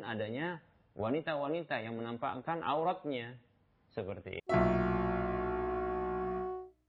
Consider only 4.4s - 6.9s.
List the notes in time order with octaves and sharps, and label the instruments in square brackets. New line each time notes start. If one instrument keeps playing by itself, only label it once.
[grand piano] B1 A#2 E5 [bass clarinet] F#4